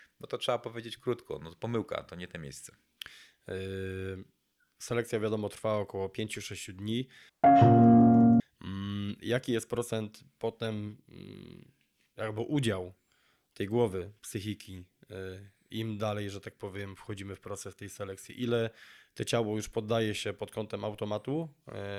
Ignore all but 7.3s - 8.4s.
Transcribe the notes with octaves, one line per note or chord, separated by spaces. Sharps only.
C#4 F5
A#2
A#3
C#4
A#3